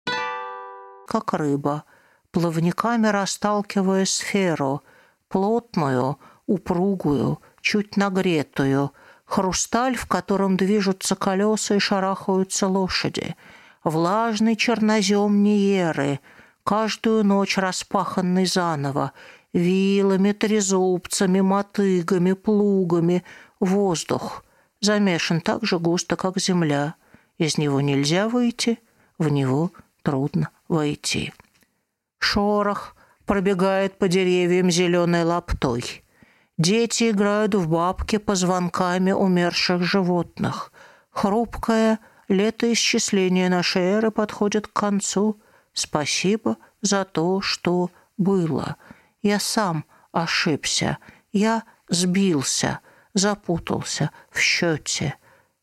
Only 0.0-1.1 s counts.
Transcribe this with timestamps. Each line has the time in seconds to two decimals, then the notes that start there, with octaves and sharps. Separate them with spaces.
0.07 B4
0.12 A5
0.17 G4